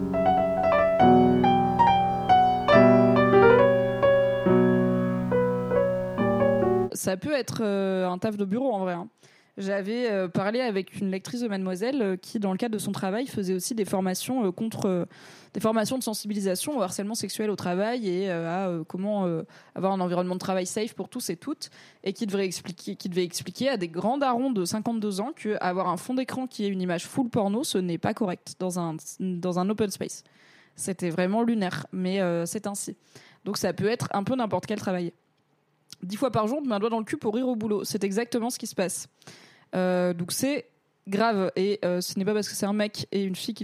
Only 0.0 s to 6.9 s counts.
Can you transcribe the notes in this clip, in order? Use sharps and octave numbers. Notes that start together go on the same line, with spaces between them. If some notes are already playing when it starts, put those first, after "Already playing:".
Already playing: F#2 C#3 G3
E5
F#5
E5
F#5
E5
D5
E5
E2 B2 F#3 F#5
G5
A#5
G5
F#5
D5
B2 G3 E5
D5
G4
A#4
B4
C#5
C#5
B2 F#3
B4
B4
C#5
A#2 G3 D5
C#5
F#4